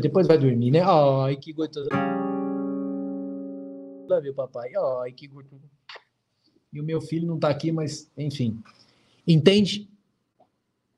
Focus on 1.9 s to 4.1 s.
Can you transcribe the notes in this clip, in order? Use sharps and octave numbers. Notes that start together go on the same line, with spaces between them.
G3 C#4 G#4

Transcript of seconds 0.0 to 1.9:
Depois vai dormir, né? Ai, que gostoso.